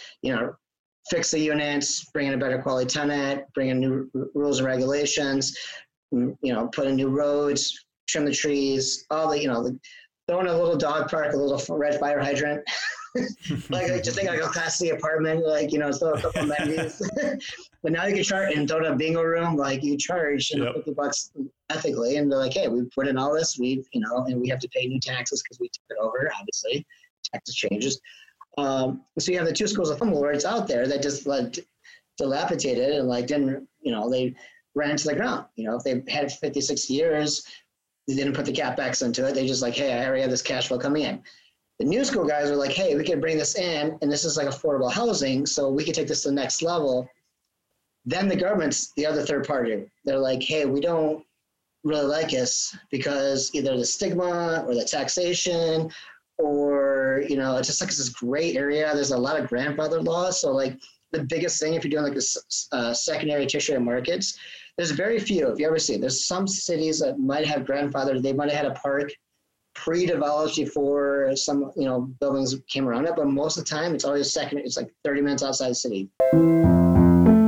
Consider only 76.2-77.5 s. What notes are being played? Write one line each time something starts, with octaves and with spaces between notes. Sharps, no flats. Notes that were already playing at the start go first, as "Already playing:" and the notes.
Already playing: C5 E5
E3
F2
F2
A3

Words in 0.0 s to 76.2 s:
you know, fix the units, bring in a better quality tenant, bring in new r- rules and regulations, you know, put in new roads, trim the trees, all the, you know, the, throw in a little dog park, a little red fire hydrant. like, like just think like a class C apartment, like, you know, throw a couple amenities. but now you can charge and throw in a bingo room, like you charge you know, yep. 50 bucks ethically. And they're like, hey, we put in all this, we've, you know, and we have to pay new taxes because we took it over, obviously. Taxes changes. Um, so you have the two schools of thought where it's out there that just like dilapidated and like didn't, you know, they ran to the ground. You know, if they had 56 years, they didn't put the capex into it. They just like, hey, I already have this cash flow coming in. The new school guys are like, hey, we can bring this in, and this is like affordable housing, so we can take this to the next level. Then the government's the other third party. They're like, hey, we don't really like us because either the stigma or the taxation or you know, it's just like this great area. There's a lot of grandfather laws, so like the biggest thing if you're doing like this uh, secondary tertiary markets there's very few if you ever see there's some cities that might have grandfathered. They might have had a park pre-developed before some you know buildings came around it. But most of the time it's always second it's like 30 minutes outside the city